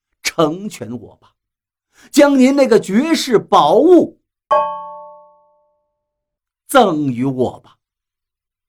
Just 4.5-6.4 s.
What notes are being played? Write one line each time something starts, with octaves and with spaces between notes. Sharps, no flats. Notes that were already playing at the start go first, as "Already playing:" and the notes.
D5 A5 C#6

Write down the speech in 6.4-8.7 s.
赠与我吧。”